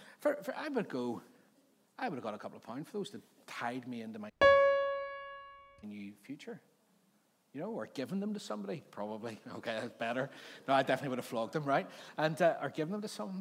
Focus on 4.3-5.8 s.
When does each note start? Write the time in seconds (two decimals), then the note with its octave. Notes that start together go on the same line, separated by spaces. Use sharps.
4.41 C#5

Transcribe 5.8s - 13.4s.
new future. You know, or given them to somebody, probably. Okay, that's better. No, I definitely would have flogged them, right? And uh, or given them to someone.